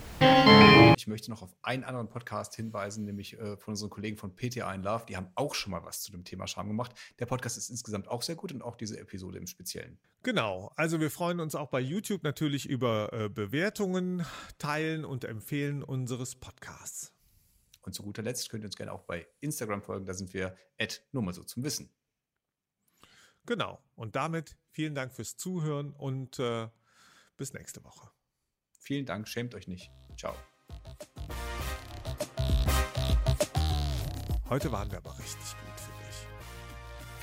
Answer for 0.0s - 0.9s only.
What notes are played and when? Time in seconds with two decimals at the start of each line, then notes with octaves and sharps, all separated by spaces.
0.21 D#3 C4 C#4
0.33 C#4
0.46 G#2 C#3 A4 C6
0.60 E2 D7 D#7
0.75 A#2 E3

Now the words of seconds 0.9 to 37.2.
Ich möchte noch auf einen anderen Podcast hinweisen, nämlich äh, von unseren Kollegen von PTA in Love. Die haben auch schon mal was zu dem Thema Scham gemacht. Der Podcast ist insgesamt auch sehr gut und auch diese Episode im Speziellen. Genau. Also wir freuen uns auch bei YouTube natürlich über äh, Bewertungen, Teilen und Empfehlen unseres Podcasts. Und zu guter Letzt könnt ihr uns gerne auch bei Instagram folgen. Da sind wir nur mal so zum Wissen. Genau. Und damit vielen Dank fürs Zuhören und äh, bis nächste Woche. Vielen Dank, schämt euch nicht. Ciao. Heute waren wir aber richtig gut, finde ich.